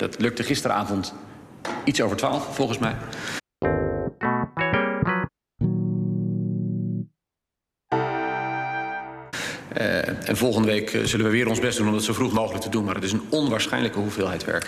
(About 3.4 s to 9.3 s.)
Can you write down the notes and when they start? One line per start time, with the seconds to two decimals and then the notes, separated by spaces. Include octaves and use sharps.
3.62 G1 D#2 C4
4.21 B2 A3 F#4
4.57 E3 F#4 C#5
4.73 G3 A#3 C4 G#4 C#5 G5
5.05 F3 F#3 B4
5.61 A#2 D#3 F#3
7.92 C2 A4 G5